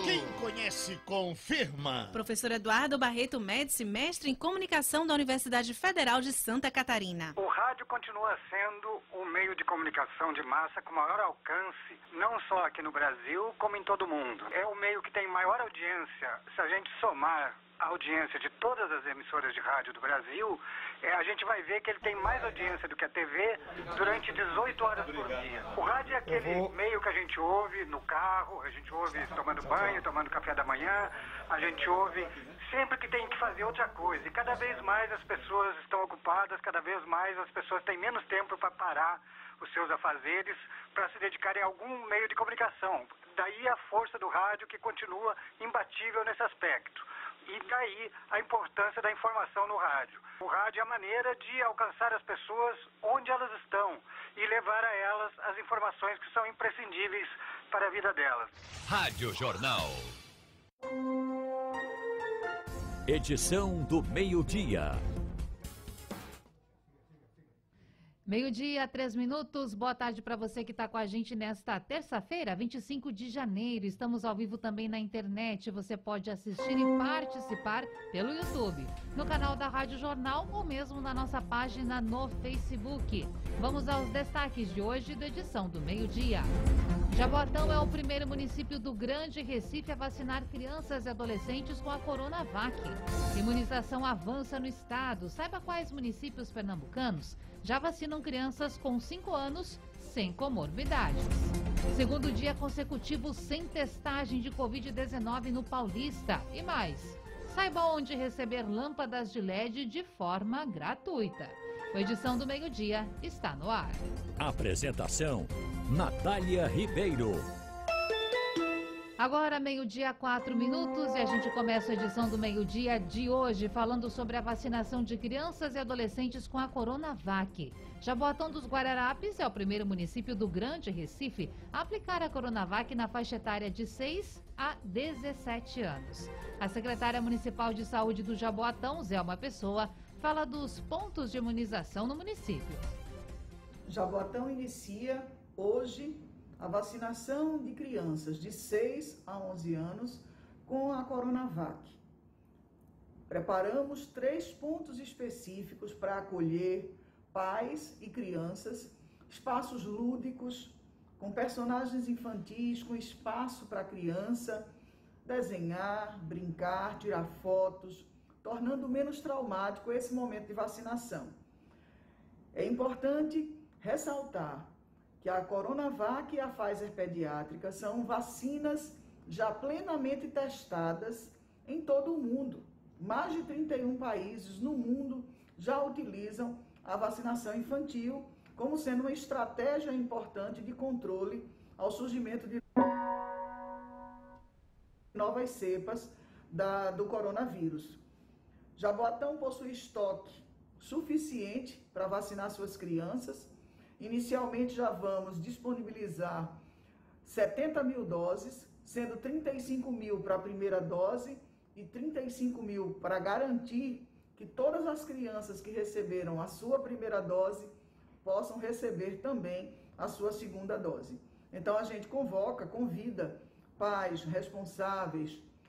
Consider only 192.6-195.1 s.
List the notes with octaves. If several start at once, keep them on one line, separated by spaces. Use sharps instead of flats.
B3 C#5 A#5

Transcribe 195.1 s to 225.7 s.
novas cepas da, do coronavírus. Jaboatão possui estoque suficiente para vacinar suas crianças. Inicialmente já vamos disponibilizar 70 mil doses, sendo 35 mil para a primeira dose e 35 mil para garantir que todas as crianças que receberam a sua primeira dose possam receber também a sua segunda dose. Então a gente convoca, convida pais responsáveis